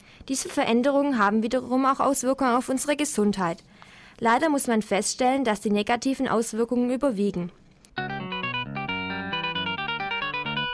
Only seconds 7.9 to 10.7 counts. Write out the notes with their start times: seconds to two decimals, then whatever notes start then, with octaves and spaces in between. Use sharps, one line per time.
7.98 C#2 F#4
8.10 G4
8.20 F#3
8.32 B4
8.43 B2 C#5
8.54 B4
8.66 C#2
8.76 G4
8.88 F#2 A#4
9.10 G3
9.32 E3 B4
9.44 B4
9.55 F#2 B4
9.66 A#4
9.77 D2 G4
9.88 A#4
10.00 G3 G4
10.11 A#4
10.22 D3 C#5
10.34 B4
10.45 D2 A#4
10.57 B4